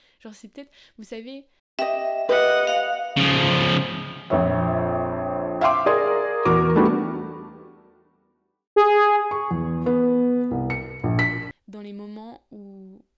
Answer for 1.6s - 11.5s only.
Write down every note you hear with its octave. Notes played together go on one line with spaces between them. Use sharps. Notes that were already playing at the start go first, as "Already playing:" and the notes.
G4 D#5 E5
G4 B4 D#5 F#5
F5
C#3 F3
A#1 F2 C#5 E5
E5 F5 G5 C6 D6
G#4 A#4 D5 C6
E2 F#4 A#4 D6
G3 A3 B3 D4 F#4 G4
G#4
C#6
E2
B3
C2
C#7
A#1
B6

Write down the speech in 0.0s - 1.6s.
Genre c'est peut-être, vous savez,